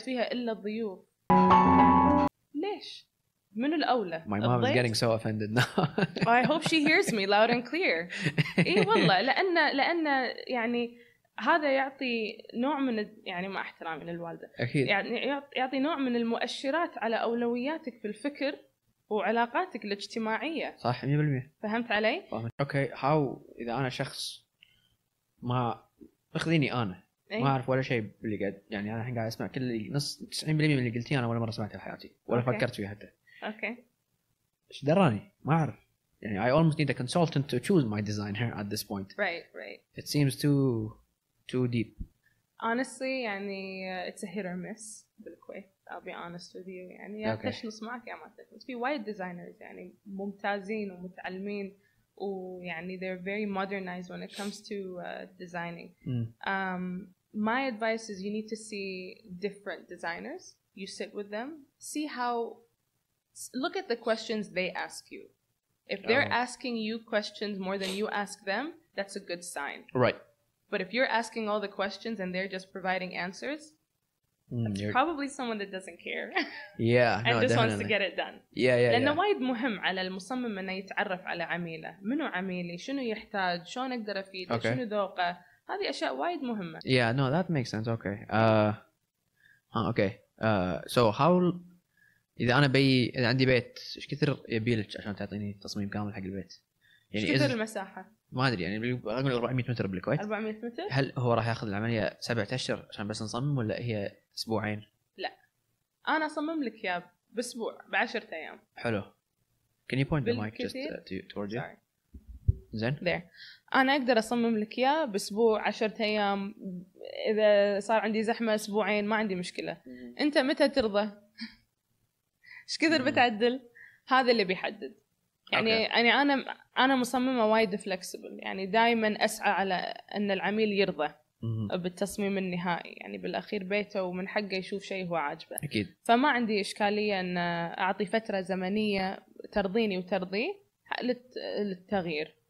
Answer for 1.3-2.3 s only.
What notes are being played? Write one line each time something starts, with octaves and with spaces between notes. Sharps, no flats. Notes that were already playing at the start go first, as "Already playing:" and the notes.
Already playing: F#3 G#5 B5
A5 C#6
F2
G#5 B5
D4